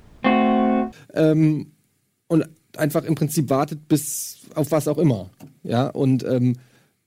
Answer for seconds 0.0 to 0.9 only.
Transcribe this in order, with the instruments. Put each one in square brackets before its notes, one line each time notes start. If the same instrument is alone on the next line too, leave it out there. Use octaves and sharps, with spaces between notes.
[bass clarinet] A3 [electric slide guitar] C4 F#4